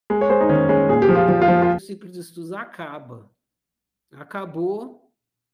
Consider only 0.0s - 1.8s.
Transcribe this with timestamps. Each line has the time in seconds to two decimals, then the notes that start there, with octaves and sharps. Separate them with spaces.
0.10 G#3
0.21 C#5
0.30 G#3 C5
0.41 D#4
0.49 D#3 C#4
0.69 G#3 C#4
0.89 A#2 G#4
1.02 G4
1.09 F3
1.15 F4
1.28 F3
1.42 F4
1.48 F3
1.62 F4